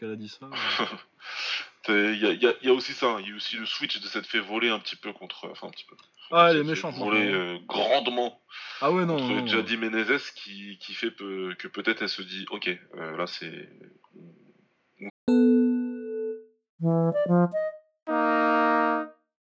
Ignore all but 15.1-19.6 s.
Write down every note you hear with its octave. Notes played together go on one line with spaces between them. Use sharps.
B3 A4
E3
D5
F3
D#5
A#3 D#4